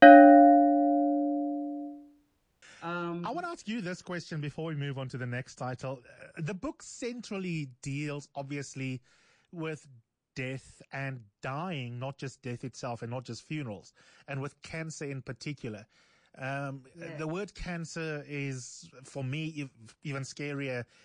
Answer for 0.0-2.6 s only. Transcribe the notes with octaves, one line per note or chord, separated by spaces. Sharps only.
D4 C#5 F5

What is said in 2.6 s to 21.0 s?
Um, I want to ask you this question before we move on to the next title. The book centrally deals, obviously, with death and dying, not just death itself and not just funerals, and with cancer in particular. Um, Yeah. The word cancer is, for me, ev- even scarier